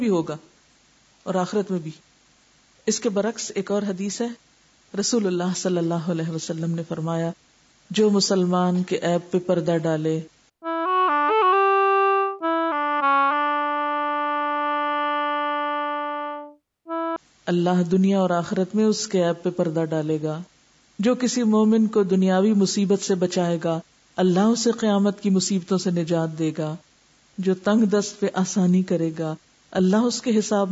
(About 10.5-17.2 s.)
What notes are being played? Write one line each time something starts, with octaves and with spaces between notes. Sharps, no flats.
E4
F#4
D4
A4
F#4
G4
E4
D4
C#4
D4
E4